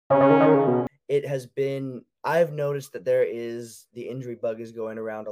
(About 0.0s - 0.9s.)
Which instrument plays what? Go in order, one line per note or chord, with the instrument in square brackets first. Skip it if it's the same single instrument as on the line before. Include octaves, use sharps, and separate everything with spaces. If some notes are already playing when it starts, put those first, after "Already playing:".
[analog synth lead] C#3 [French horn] C#4
[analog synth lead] C#3
D#3
D#3
C#3
B2